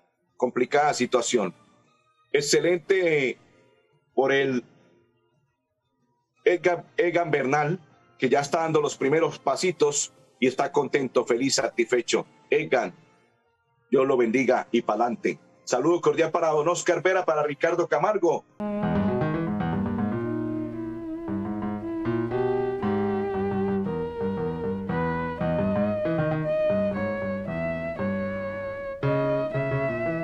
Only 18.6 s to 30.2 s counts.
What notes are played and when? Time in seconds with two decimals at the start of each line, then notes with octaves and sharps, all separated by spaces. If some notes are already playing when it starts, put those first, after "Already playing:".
Already playing: G#3
18.83 E2
18.95 G2
19.08 B2
19.21 D#3
19.34 E3
19.47 G#2
19.60 E2
19.73 G2 A#3
19.86 G2
19.98 G#2
20.12 A#2
20.24 D#4
20.76 E4
21.28 G2
21.45 G#2
21.62 G#2
21.79 E4
22.05 A#2
22.31 B2 G4
22.83 G#2 G4
23.34 G2
23.51 G2
23.68 G2
23.86 E2 A#4
24.21 G2
24.37 E2
24.64 G2
24.89 E2 B4
25.41 E2 D#5
25.59 G2
25.76 G#2
26.05 E3
26.18 D#3
26.31 D#3
26.45 D#5
26.70 G2
26.91 G2
26.96 G#2 C#5
27.22 G2
27.48 E2 E5
27.99 G2 C#5
29.03 C#3 D#5
29.54 C#3 E5
29.71 C#3
29.88 A#2
30.06 E3